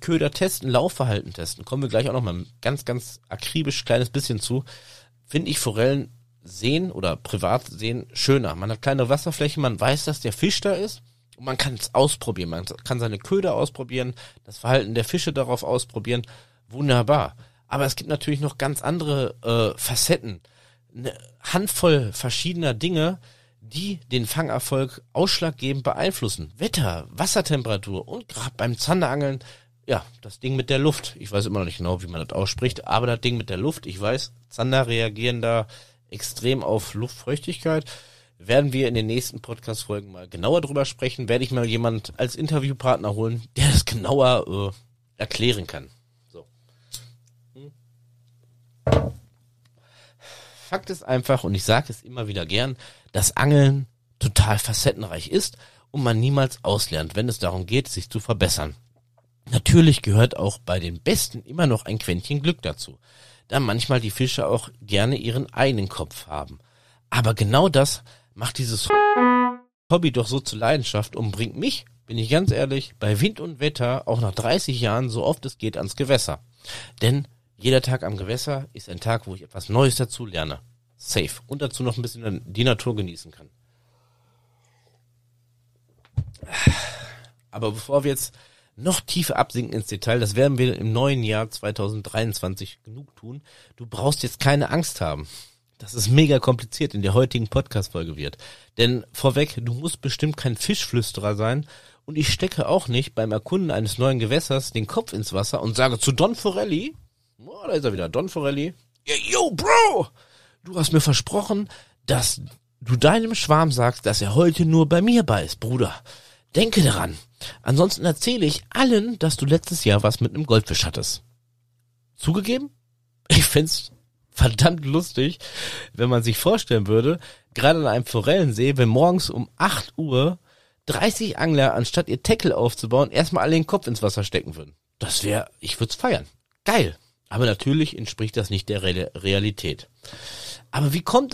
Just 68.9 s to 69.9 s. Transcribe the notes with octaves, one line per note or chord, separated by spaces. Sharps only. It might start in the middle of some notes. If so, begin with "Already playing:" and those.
Already playing: G#4
B3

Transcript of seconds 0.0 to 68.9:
Köder testen, Laufverhalten testen, kommen wir gleich auch noch mal ganz, ganz akribisch kleines bisschen zu, finde ich Forellen sehen oder privat sehen schöner. Man hat kleine Wasserfläche, man weiß, dass der Fisch da ist und man kann es ausprobieren. Man kann seine Köder ausprobieren, das Verhalten der Fische darauf ausprobieren. Wunderbar. Aber es gibt natürlich noch ganz andere äh, Facetten. Eine Handvoll verschiedener Dinge, die den Fangerfolg ausschlaggebend beeinflussen. Wetter, Wassertemperatur und gerade beim Zanderangeln, ja, das Ding mit der Luft. Ich weiß immer noch nicht genau, wie man das ausspricht, aber das Ding mit der Luft, ich weiß, Zander reagieren da extrem auf Luftfeuchtigkeit werden wir in den nächsten Podcast-Folgen mal genauer drüber sprechen. Werde ich mal jemand als Interviewpartner holen, der das genauer äh, erklären kann. So. Hm. Fakt ist einfach, und ich sage es immer wieder gern, dass Angeln total facettenreich ist und man niemals auslernt, wenn es darum geht, sich zu verbessern. Natürlich gehört auch bei den Besten immer noch ein Quäntchen Glück dazu, da manchmal die Fische auch gerne ihren eigenen Kopf haben. Aber genau das macht dieses